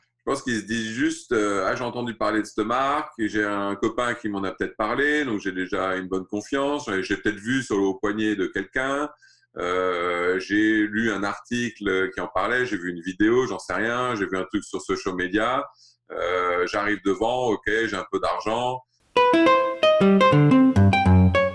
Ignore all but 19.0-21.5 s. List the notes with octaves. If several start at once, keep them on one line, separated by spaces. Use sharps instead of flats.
B4
E4
C5
D#5
G3
C5
D3
C4
G2
G5
F#2
C#5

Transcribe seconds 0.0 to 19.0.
Je pense qu'ils se disent juste euh, Ah, j'ai entendu parler de cette marque, j'ai un copain qui m'en a peut-être parlé, donc j'ai déjà une bonne confiance. J'ai peut-être vu sur le poignet de quelqu'un. Euh, j'ai lu un article qui en parlait, j'ai vu une vidéo, j'en sais rien, j'ai vu un truc sur social media. Euh, J'arrive devant, ok, j'ai un peu d'argent,